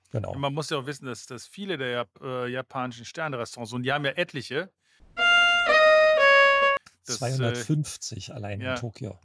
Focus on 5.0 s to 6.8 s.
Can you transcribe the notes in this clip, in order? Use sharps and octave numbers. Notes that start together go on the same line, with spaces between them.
F5
D#5
C#5